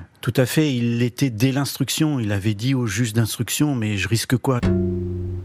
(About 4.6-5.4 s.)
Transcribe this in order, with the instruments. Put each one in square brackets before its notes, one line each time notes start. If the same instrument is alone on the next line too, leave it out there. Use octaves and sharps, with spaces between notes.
[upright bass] F#2 F4